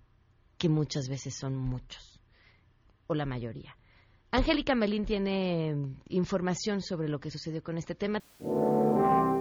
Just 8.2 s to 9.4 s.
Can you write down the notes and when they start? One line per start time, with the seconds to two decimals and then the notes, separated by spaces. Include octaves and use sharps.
8.42 F#2 A2 D3 D#3 A3 B3
8.94 C2 E3 C4 G4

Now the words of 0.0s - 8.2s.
que muchas veces son muchos, o la mayoría. Angélica Melín tiene información sobre lo que sucedió con este tema.